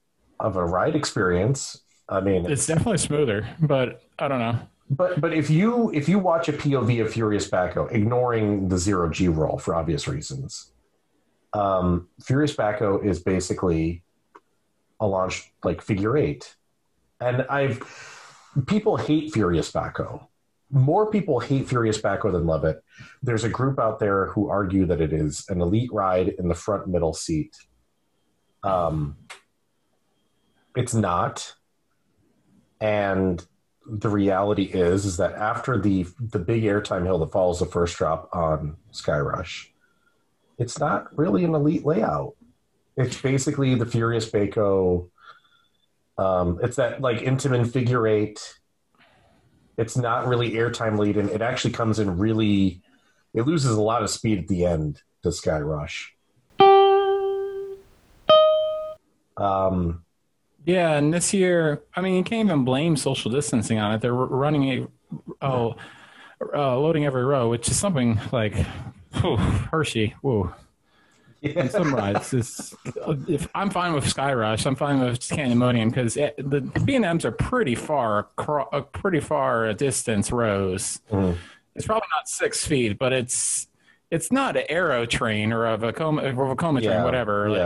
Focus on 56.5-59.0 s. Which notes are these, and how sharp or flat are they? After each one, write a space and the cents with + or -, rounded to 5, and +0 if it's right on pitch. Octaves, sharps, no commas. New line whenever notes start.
G4 +0
D#5 +5